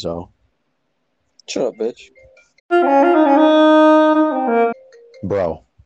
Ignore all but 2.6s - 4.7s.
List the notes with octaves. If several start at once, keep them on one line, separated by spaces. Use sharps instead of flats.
F4
C4
C#4
F4
D#4
C#4
D#4
D#4
C4
A#3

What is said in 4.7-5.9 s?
bro,